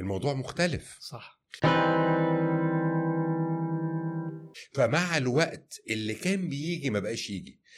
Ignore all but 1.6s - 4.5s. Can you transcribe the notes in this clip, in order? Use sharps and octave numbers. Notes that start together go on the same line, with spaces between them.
D#3 E3 G3 C4 D#4 B4